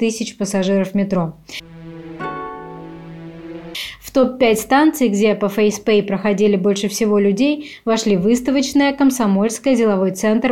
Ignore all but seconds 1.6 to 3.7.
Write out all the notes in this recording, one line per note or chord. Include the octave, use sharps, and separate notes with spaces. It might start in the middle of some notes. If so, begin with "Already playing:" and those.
Already playing: E3
D#3
C#4 F#4 A4
E3
E3
F3